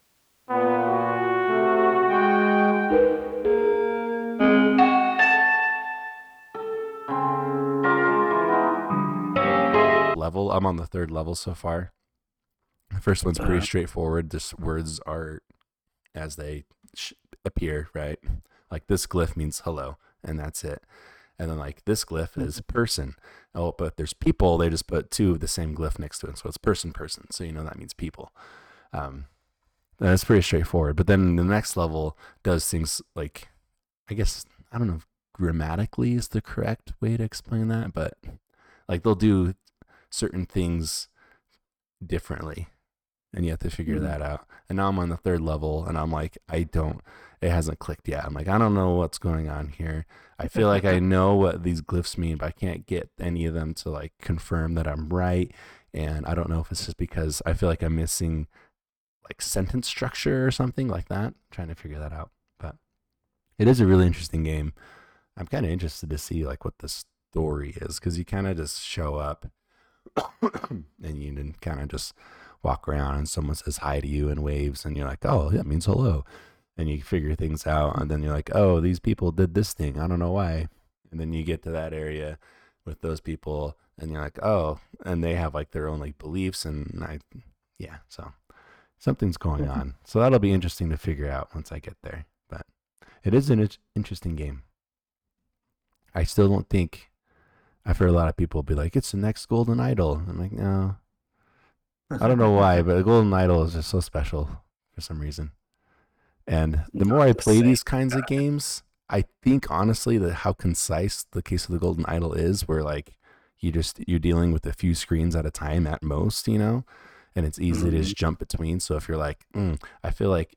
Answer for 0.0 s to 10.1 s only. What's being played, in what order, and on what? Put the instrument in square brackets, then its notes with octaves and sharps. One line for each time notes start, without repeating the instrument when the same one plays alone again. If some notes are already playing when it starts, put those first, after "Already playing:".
[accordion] A#2 [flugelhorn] B3
[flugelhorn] F#4
[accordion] C3 A3
G#3 G5
[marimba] D#4 A#4 B4
[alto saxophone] A#3 [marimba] G#4
[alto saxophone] G#3 [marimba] C4 G#4
[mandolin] F#4
A5
[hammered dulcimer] A4
C#3 C4
F4 A#4 A5 D6
G#3
E3
B3 D#4
[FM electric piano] D3 F3 G3 [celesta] D4 B5 D#6
[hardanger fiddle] A#3 G4 [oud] C#4 [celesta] E6
[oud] G#4 [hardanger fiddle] D#5 E5 [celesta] C6 E6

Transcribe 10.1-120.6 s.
level, I'm on the third level so far. The first one's pretty Uh-huh. straightforward. Just words are as they sh- appear, right? Like this glyph means hello, and that's it. And then like this glyph is person. Oh, but there's people. They just put two of the same glyph next to it, so it's person person. So you know that means people. Um, and it's pretty straightforward. But then the next level does things like, I guess I don't know if grammatically is the correct way to explain that, but like they'll do certain things differently and you have to figure Mhm. that out. And now I'm on the third level and I'm like, I don't, it hasn't clicked yet. I'm like, I don't know what's going on here. I feel like I know what these glyphs mean, but I can't get any of them to like confirm that I'm right. And I don't know if it's just because I feel like I'm missing like sentence structure or something like that. trying to figure that out. But it is a really interesting game. I'm kind of interested to see like what the story is because you kind of just show up and you can kind of just walk around and someone says hi to you and waves and you're like, oh, that means hello. And you figure things out and then you're like, oh, these people did this thing. I don't know why. And then you get to that area with those people and you're like, oh, and they have like their own like beliefs and I, yeah, so something's going mm-hmm. on. So that'll be interesting to figure out once I get there. But it is an interesting game. I still don't think I've heard a lot of people be like, it's the next Golden Idol. I'm like, no, I don't know why, but the Golden Idol is just so special for some reason. And the more I play these kinds of games, I think honestly that how concise the case of the Golden Idol is, where like you just you're dealing with a few screens at a time at most, you know, and it's easy to Mhm. just jump between. So if you're like, mm, I feel like